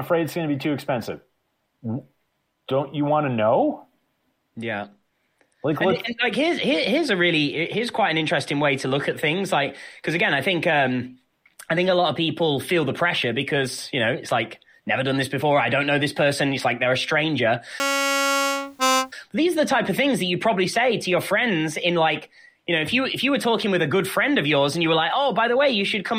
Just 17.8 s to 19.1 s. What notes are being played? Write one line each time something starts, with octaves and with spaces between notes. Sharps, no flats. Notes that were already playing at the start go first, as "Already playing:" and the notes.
Already playing: C#4
C4